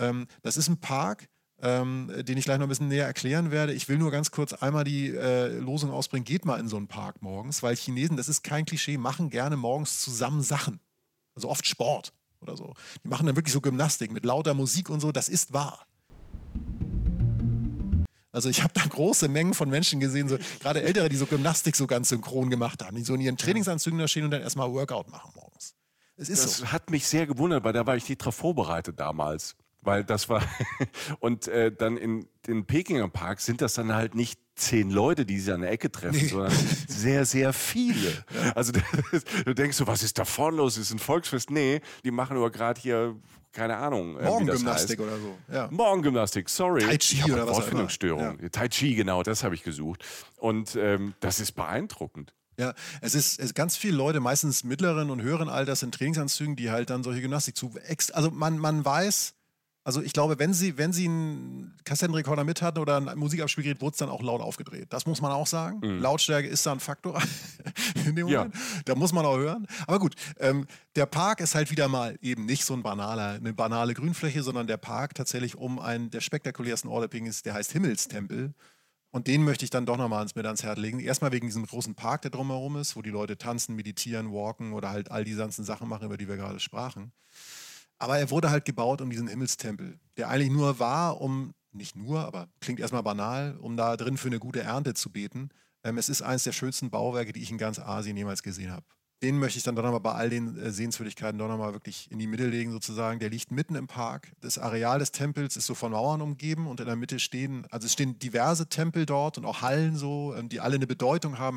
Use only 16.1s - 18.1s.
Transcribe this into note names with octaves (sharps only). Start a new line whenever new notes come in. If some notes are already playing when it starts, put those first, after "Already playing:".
D#3
B3
D1
F#2
A1
F3
A#2
A#3
A#3
D4
G3
E2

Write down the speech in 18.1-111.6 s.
Also ich habe da große Mengen von Menschen gesehen, so gerade Ältere, die so Gymnastik so ganz synchron gemacht haben, die so in ihren Trainingsanzügen da stehen und dann erstmal Workout machen morgens. Es ist das so. hat mich sehr gewundert, weil da war ich nicht drauf vorbereitet damals weil das war und äh, dann in den Pekinger Park sind das dann halt nicht zehn Leute, die sich an der Ecke treffen, nee. sondern sehr, sehr viele. Ja. Also du denkst so, was ist da vorne los? Ist ein Volksfest? Nee, die machen nur gerade hier, keine Ahnung. Äh, Morgengymnastik oder so. Ja. Morgengymnastik, sorry. Tai Chi oder was Wortfindungsstörung. Ja. Tai Chi, genau, das habe ich gesucht. Und ähm, das ist beeindruckend. Ja, es ist, es ganz viele Leute, meistens mittleren und höheren Alters in Trainingsanzügen, die halt dann solche Gymnastik zu. Also man, man weiß, also ich glaube, wenn sie, wenn sie einen Kassettenrekorder mit hatten oder ein Musikabspielgerät, wurde es dann auch laut aufgedreht. Das muss man auch sagen. Mhm. Lautstärke ist da ein Faktor in dem Moment. Ja. Da muss man auch hören. Aber gut, ähm, der Park ist halt wieder mal eben nicht so ein banaler, eine banale Grünfläche, sondern der Park tatsächlich um einen der spektakulärsten Orte ist, der heißt Himmelstempel. Und den möchte ich dann doch nochmal ins mit ans Herz legen. Erstmal wegen diesem großen Park, der drumherum ist, wo die Leute tanzen, meditieren, walken oder halt all die ganzen Sachen machen, über die wir gerade sprachen. Aber er wurde halt gebaut um diesen Himmelstempel, der eigentlich nur war, um, nicht nur, aber klingt erstmal banal, um da drin für eine gute Ernte zu beten. Ähm, es ist eines der schönsten Bauwerke, die ich in ganz Asien jemals gesehen habe. Den möchte ich dann doch nochmal bei all den äh, Sehenswürdigkeiten doch nochmal wirklich in die Mitte legen, sozusagen. Der liegt mitten im Park. Das Areal des Tempels ist so von Mauern umgeben und in der Mitte stehen, also es stehen diverse Tempel dort und auch Hallen so, ähm, die alle eine Bedeutung haben.